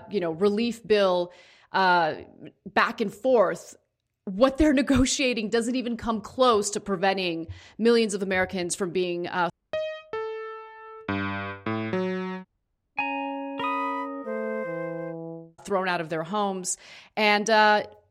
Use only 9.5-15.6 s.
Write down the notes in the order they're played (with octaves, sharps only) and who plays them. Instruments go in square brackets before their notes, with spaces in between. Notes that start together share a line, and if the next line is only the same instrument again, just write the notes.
[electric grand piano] D#5
A4
G2
A2
F#3
[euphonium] C#4 [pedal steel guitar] G#5 A#5
[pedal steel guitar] A#4 D#6 [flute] B5
[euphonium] A3 [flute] C5
[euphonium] E3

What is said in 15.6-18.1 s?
thrown out of their homes. And uh,